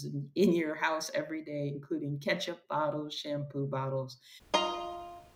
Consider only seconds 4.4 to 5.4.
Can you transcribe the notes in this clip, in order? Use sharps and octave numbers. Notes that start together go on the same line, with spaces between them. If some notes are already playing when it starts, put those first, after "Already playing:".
F4 D#5 A#5